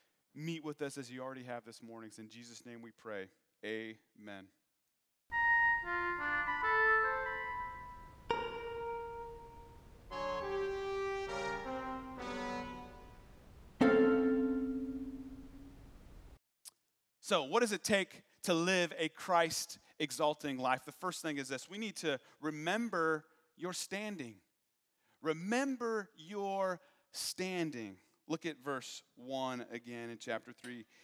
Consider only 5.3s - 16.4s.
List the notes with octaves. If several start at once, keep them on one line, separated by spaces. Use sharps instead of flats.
A#5
F4
D4
B5
A4
C5
B5
A#4
D3 F#3 D4 C#5 G#5 C6
G4
C#3 G3 A#4
C4
D3 F#3 G3 B3
C4 C#4 A4 F5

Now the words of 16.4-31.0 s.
So, what does it take to live a Christ exalting life? The first thing is this we need to remember your standing. Remember your standing. Look at verse 1 again in chapter 3.